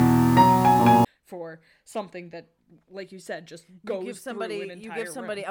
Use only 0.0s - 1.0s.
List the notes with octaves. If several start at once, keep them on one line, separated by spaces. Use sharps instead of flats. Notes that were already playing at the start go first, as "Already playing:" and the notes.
Already playing: E2 B2 E3
F#3 A#5
G#5
A#2
G#5